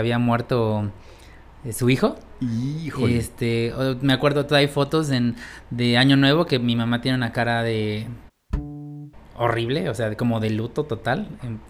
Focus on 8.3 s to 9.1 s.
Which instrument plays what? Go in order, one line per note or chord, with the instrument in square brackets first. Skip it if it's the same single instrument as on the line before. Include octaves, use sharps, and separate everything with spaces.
[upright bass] D3